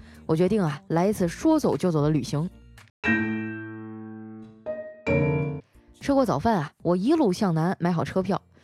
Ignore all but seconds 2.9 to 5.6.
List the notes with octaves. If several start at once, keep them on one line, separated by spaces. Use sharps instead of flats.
A2 A3 G6 A#6 D7 E7
D#5
F1 D3 A#4 C#5 D7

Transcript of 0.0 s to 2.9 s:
我决定啊，来一次说走就走的旅行。